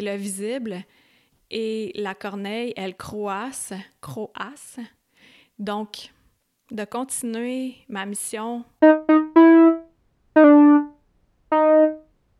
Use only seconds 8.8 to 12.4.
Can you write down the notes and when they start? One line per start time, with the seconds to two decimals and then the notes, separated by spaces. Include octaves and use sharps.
8.82 D#4
9.09 D#4
9.36 E4
10.36 D#4
10.44 D4
11.52 D#4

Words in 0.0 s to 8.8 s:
le visible. Et la corneille, elle croasse, croasse. Donc, de continuer ma mission,